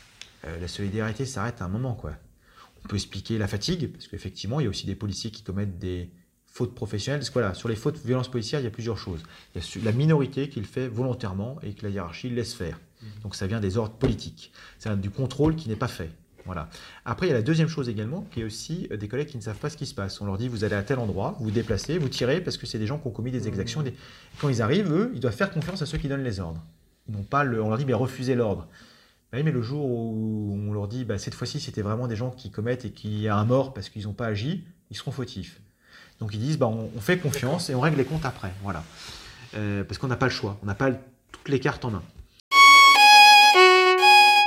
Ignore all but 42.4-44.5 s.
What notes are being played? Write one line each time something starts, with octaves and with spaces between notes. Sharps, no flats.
C#6
G#5
F#4
G#5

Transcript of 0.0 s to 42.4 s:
Euh, la solidarité s'arrête à un moment, quoi. On peut expliquer la fatigue, parce qu'effectivement, il y a aussi des policiers qui commettent des fautes professionnelles. Parce que voilà, sur les fautes violences policières, il y a plusieurs choses. Il y a la minorité qui le fait volontairement et que la hiérarchie laisse faire. Donc ça vient des ordres politiques. C'est du contrôle qui n'est pas fait. Voilà. Après, il y a la deuxième chose également, qui est aussi euh, des collègues qui ne savent pas ce qui se passe. On leur dit, vous allez à tel endroit, vous vous déplacez, vous tirez, parce que c'est des gens qui ont commis des exactions. Des- Quand ils arrivent, eux, ils doivent faire confiance à ceux qui donnent les ordres. Ils n'ont pas le... On leur dit, mais refusez l'ordre. Bah oui, mais le jour où on leur dit, bah, cette fois-ci, c'était vraiment des gens qui commettent et qu'il y a un mort parce qu'ils n'ont pas agi, ils seront fautifs. Donc ils disent, bah, on, on fait confiance et on règle les comptes après. Voilà. Euh, parce qu'on n'a pas le choix, on n'a pas le- toutes les cartes en main.